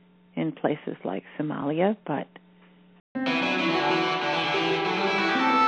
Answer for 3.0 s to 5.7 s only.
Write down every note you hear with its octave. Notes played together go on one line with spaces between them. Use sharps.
C4
E3 B3
F#3 D4
F#3 E4
E3
F#4
D3
E3
D3
E3
D3
E3 G4
G4
F#3 A4
G3 A4
G4
E4
E4 F#4
G4
C4 A4
B3